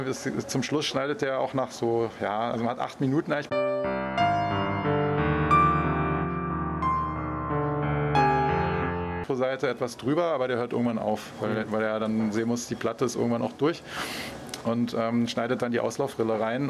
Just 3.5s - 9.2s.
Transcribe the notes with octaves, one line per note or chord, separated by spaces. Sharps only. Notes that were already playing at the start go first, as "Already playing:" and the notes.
C3 D5
C2
G#1 F5
G2
D3
D#2
F3 D6
C3
F3
D#2
B1 C6
B1
D3
D2
C3 G#5
F2
F2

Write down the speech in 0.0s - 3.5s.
Das, zum Schluss schneidet der auch nach so, ja, also man hat acht Minuten eigentlich